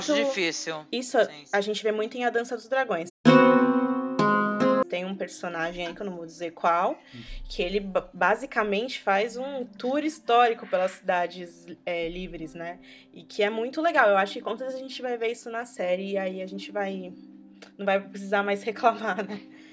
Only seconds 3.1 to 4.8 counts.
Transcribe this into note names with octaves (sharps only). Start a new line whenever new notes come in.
B3 C4 F#4 C5
G#3
C4 G#4